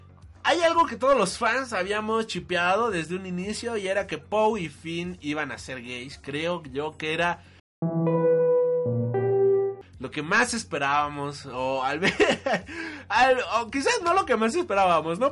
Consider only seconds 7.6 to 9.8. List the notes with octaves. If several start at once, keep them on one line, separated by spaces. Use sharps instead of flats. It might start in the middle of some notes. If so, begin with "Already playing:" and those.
E3
B4
A#2
G4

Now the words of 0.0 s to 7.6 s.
hay algo que todos los fans habíamos chipeado desde un inicio y era que Poe y Finn iban a ser gays. Creo yo que era